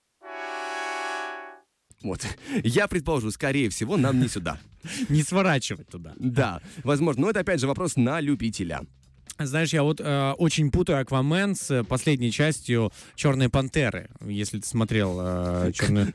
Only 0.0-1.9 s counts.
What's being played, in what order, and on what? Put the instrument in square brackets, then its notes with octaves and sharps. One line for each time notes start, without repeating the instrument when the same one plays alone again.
[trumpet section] D4 E4 F#4 G4 C#5 G#5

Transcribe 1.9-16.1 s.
Вот. Я предположу, скорее всего, нам не сюда. Не сворачивать туда. Да, возможно. Но это, опять же, вопрос на любителя. Знаешь, я вот э, очень путаю Аквамен с последней частью Черной пантеры. Если ты смотрел э, Черную.